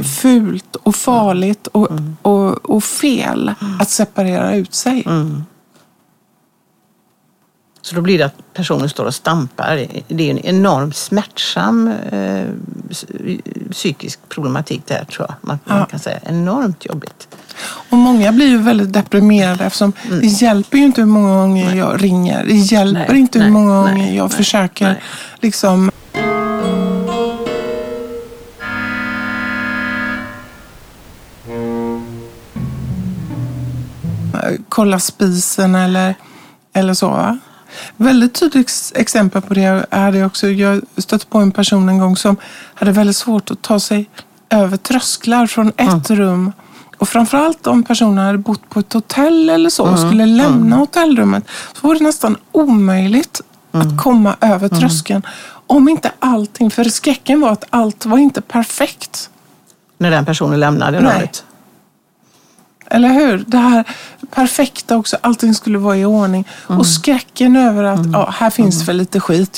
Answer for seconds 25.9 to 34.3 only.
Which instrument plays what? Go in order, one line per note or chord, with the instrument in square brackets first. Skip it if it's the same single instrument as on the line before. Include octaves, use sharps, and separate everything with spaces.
[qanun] A3 G#4 C6 [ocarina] F5
[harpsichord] B1 C#6 [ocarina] A#4
[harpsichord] A#3 F4
[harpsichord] B2 [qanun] A4
[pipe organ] G#2 G#3 B3 D5 F6 G#6
[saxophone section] A#2
[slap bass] D2 C3 F3 A3
A#2 F#3
D#3
D#1 B2 C#4 D4
G#2 E3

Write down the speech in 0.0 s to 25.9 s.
fult och farligt och, och, och fel att separera ut sig. Så då blir det att personen står och stampar. Det är en enormt smärtsam eh, psykisk problematik där tror jag. Man, man Ja. kan säga enormt jobbigt. Och många blir ju väldigt deprimerade eftersom Mm. det hjälper ju inte hur många gånger jag ringer. Det hjälper Nej, inte hur nej, många nej, gånger jag nej, försöker nej. liksom